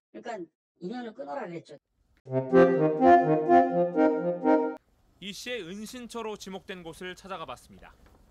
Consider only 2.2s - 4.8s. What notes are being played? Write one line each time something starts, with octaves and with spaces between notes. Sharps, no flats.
C3
F3 C4 G4
D#3
C4 F4
D#3
C4 F4
F3
C4 D#4 A#4
F3
C4 D#4 A#4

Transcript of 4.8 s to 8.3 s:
이 씨의 은신처로 지목된 곳을 찾아가 봤습니다.